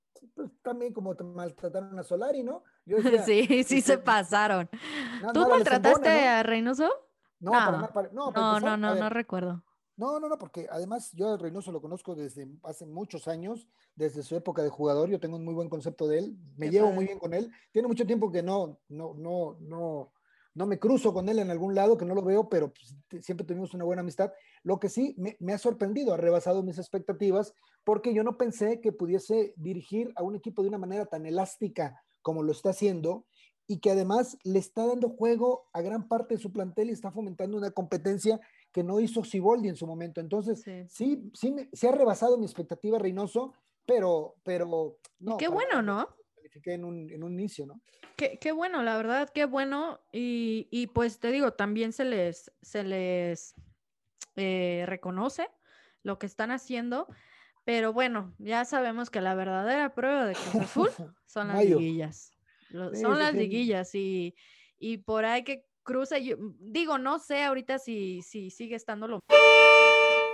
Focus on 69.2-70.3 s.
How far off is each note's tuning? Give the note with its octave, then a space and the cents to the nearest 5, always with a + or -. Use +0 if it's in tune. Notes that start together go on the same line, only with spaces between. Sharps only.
A4 +40 D5 +10